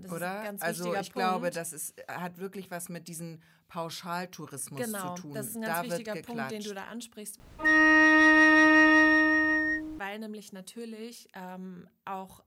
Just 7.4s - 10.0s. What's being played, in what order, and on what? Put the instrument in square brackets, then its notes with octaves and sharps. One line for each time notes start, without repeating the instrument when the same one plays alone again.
[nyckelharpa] D#4 [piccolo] A#6